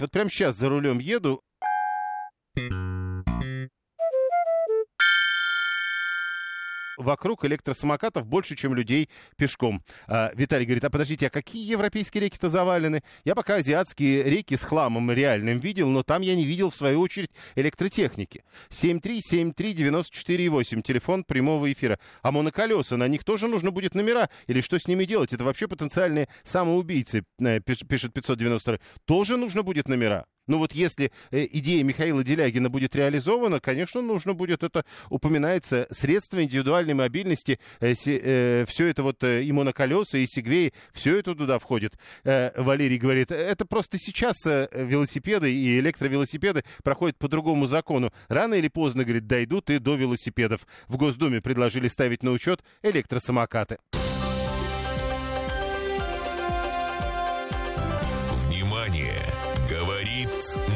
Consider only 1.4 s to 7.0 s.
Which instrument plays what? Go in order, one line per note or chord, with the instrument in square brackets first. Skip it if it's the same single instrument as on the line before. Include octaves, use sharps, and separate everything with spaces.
[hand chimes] F#5 G#5 G6
[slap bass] B2
F#2
A#1
C3
[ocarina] E5
C5
F5
E5
A4
[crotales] F6 G6 A6 C#7 G7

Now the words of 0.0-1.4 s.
вот прямо сейчас за рулем еду,